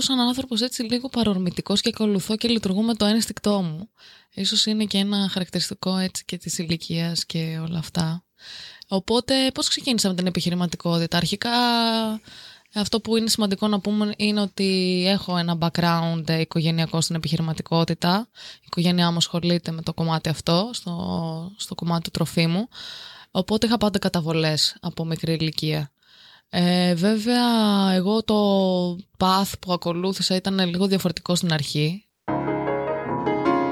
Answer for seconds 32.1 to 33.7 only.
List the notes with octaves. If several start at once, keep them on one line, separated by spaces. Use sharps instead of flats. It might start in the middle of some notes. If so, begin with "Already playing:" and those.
C#2 C#3 F3 D#4
D#4 G#4
G#4 C#5
A#4 D#5
F1 D#2 C#3 F3
D#4 G#4
C#4 F4